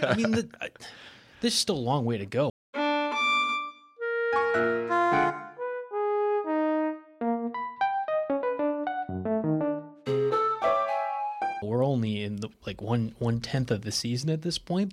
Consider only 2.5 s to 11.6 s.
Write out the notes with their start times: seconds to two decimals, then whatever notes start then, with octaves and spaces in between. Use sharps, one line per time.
2.74 D4
3.13 D6
3.99 A#4
4.33 G#5 C#6
4.54 A#2 E5 F#6
4.89 F4
5.12 D3 G#3 F#5 G5
5.58 B4
5.92 G#4
6.46 D#4
7.21 A#3
7.54 B5
7.81 G5
8.08 D#5
8.30 C#4
8.43 B4
8.59 D4
8.87 F#5
9.09 F#2
9.25 A3
9.44 D#3
9.61 D4
10.07 C3 G#4
10.32 A4 E6
10.62 C#5 E5 G5 D6
10.88 G#5
11.42 G5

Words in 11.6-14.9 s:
We're only in the, like one one tenth of the season at this point.